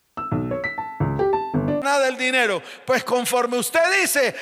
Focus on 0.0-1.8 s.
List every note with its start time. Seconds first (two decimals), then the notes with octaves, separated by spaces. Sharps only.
0.17 E6
0.32 B1
0.51 C#5
0.64 B6
0.78 A5
1.00 C#2
1.19 G4
1.33 A5
1.54 G1
1.68 D4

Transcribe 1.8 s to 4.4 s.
nada el dinero. Pues conforme usted dice,